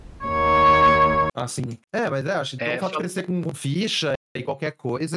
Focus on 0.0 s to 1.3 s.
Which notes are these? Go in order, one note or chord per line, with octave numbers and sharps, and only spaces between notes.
D#2 C#5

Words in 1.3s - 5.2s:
Assim. É, mas é, acho que é, o fato de crescer com ficha e qualquer coisa,